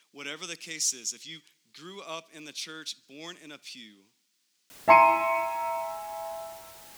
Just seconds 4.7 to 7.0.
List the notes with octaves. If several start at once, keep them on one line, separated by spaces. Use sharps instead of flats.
E5 G#5 A#5 C6 C#7 D#7